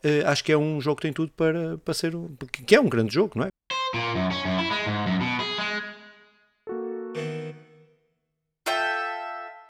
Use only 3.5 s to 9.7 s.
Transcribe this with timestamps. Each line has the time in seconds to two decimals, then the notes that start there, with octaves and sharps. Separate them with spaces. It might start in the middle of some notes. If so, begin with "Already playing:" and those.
3.71 C5
3.94 A#2
4.15 F#2
4.31 C#4
4.45 F#2
4.58 E4
4.71 G#3
4.87 G#2
5.06 F#2
5.21 B2
5.40 G#4
5.58 G#3
6.67 A#3 F#4 A4
7.15 D#3 E3 B3
8.66 F4 A4 E5 G5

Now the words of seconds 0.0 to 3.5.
acho que é um jogo que tem tudo para, para ser, que é um grande jogo, não é?